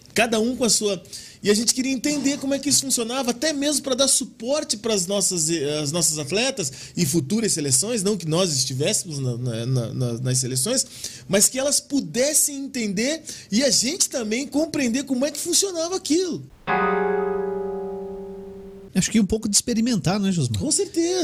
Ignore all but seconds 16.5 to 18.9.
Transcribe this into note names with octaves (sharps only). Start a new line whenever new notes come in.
F#3 G3 F4 F#4 G#4